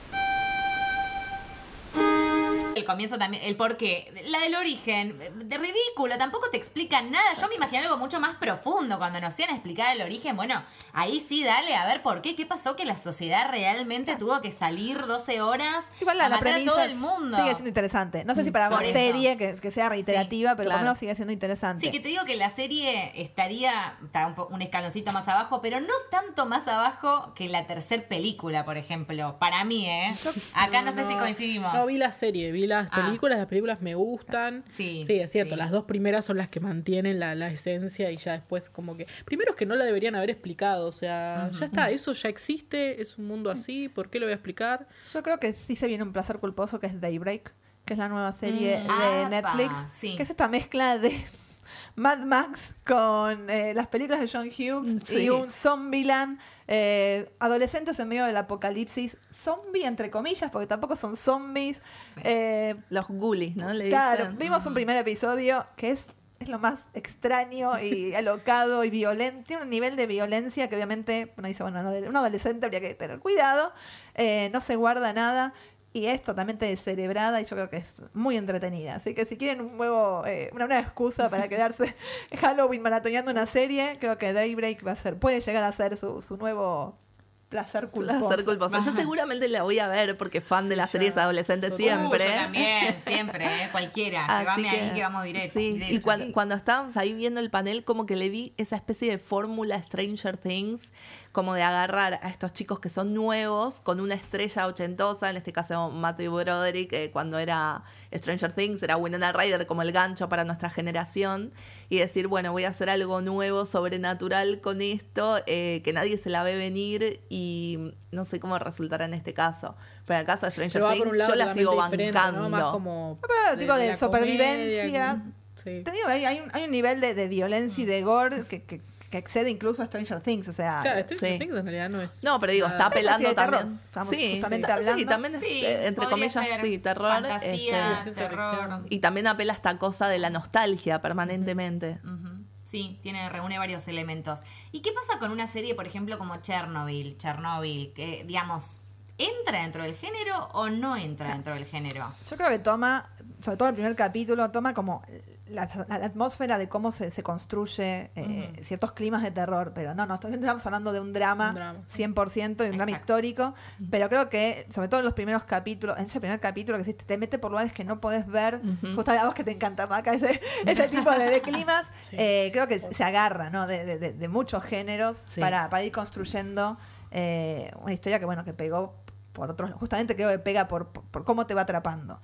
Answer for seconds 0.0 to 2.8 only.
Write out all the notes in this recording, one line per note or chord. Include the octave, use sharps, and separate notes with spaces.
G5
D#4 G#4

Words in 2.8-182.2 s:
el comienzo también, el porqué. La del origen, de ridículo, tampoco te explican nada. Yo me imaginé algo mucho más profundo cuando nos iban a explicar el origen. Bueno, ahí sí, dale, a ver por qué, qué pasó que la sociedad realmente tuvo que salir 12 horas Igual la, a la matar a todo el mundo. sigue siendo interesante. No sé si para Por una eso. serie que, que sea reiterativa, pero por claro. lo menos sigue siendo interesante. Sí, que te digo que la serie estaría está un, un escaloncito más abajo, pero no tanto más abajo que la tercer película, por ejemplo. Para mí, ¿eh? Acá no, sé si coincidimos. No, vi la serie, vi las Ah. películas, las películas me gustan. Sí, Sí, es cierto, sí. las dos primeras son las que mantienen la, la esencia y ya después como que... Primero es que no la deberían haber explicado, o sea, ya está, eso ya existe, es un mundo así, ¿por qué lo voy a explicar? Yo creo que sí se viene un placer culposo que es Daybreak, que es la nueva serie Mm. de Netflix, sí. que es esta mezcla de Mad Max con eh, las películas de John Hughes Sí. y un Zombieland, eh, adolescentes en medio del apocalipsis, zombie entre comillas, porque tampoco son zombies. Eh, Los ghoulies, ¿no? Le Claro, dicen. vimos un primer episodio que es, es lo más extraño y alocado y violento. Tiene un nivel de violencia que obviamente uno dice, bueno, no, un adolescente habría que tener cuidado. Eh, no se guarda nada y es totalmente descerebrada y yo creo que es muy entretenida. Así que si quieren un nuevo, eh, una nueva excusa para quedarse Halloween maratoneando una serie, creo que Daybreak va a ser, puede llegar a ser su, su nuevo placer culposo. Placer culposo. Yo seguramente la voy a ver porque fan de las series adolescentes Uh, siempre. yo también, siempre, ¿eh? cualquiera. Así Llévame ahí que- que vamos directo. Sí, y cuando, estábamos ahí viendo el panel, como que le vi esa especie de fórmula Stranger Things, como de agarrar a estos chicos que son nuevos con una estrella ochentosa, en este caso Matthew Broderick, que cuando era Stranger Things era Winona Ryder como el gancho para nuestra generación, y decir, bueno, voy a hacer algo nuevo, sobrenatural con esto, eh, que nadie se la ve venir y no sé cómo resultará en este caso. Pero en el caso de Stranger Things, yo la sigo bancando. ¿no? Más como... Pero, tipo, de supervivencia. comedia, sí. Te digo, hay, hay un, hay un nivel de, de violencia y de gore que, que, que excede incluso a Stranger Things. O sea, Claro, Stranger Sí. Things en realidad no es... No, pero digo, nada. está es apelando también. Estamos sí, justamente está- sí, hablando. también es, Sí, eh, entre comillas, sí, terror. fantasía, este, terror. y también apela a esta cosa de la nostalgia permanentemente. Ujú. Sí, tiene, reúne varios elementos. ¿Y qué pasa con una serie, por ejemplo, como Chernobyl? Chernobyl, que, digamos, ¿entra dentro del género o no entra dentro del género? Yo creo que toma, sobre todo el primer capítulo, toma como la, la atmósfera de cómo se, se construye eh, ciertos climas de terror. Pero no, no, estamos hablando de un drama, Un drama. 100%, de un drama histórico. Pero creo que, sobre todo en los primeros capítulos, en ese primer capítulo que sí te mete por lugares que no podés ver, justo a vos que te encanta, Maca, ese, ese tipo de, de climas, Sí. eh, creo que se agarra ¿no? de, de- de- de muchos géneros Sí. para, para ir construyendo eh, una historia que, bueno, que pegó por otros, justamente creo que pega por, por, por cómo te va atrapando.